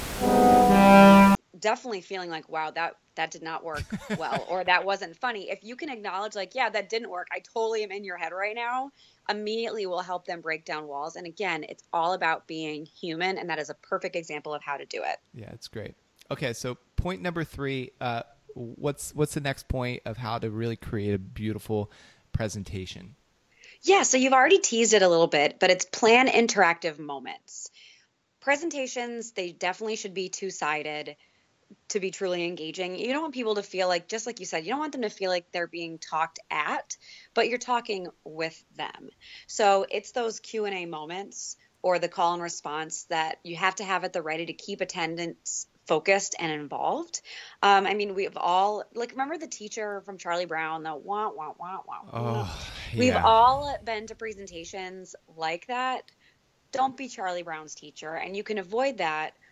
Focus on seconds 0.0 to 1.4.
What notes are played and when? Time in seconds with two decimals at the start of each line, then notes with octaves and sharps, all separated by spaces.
0.20 G3 G#3 B3 C4 D#4
0.67 E3 G3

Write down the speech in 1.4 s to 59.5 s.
definitely feeling like, wow, that that did not work well, or that wasn't funny. If you can acknowledge, like, yeah, that didn't work. I totally am in your head right now. Immediately will help them break down walls. And again, it's all about being human, and that is a perfect example of how to do it. Yeah, it's great. Okay, so point number three. Uh, what's what's the next point of how to really create a beautiful presentation? Yeah, so you've already teased it a little bit, but it's plan interactive moments. Presentations, they definitely should be two sided to be truly engaging. You don't want people to feel like, just like you said, you don't want them to feel like they're being talked at, but you're talking with them. So it's those Q and A moments or the call and response that you have to have at the ready to keep attendance focused and involved. Um, I mean, we've all like remember the teacher from Charlie Brown, the wah wah wah wah. Oh, yeah. We've all been to presentations like that. Don't be Charlie Brown's teacher, and you can avoid that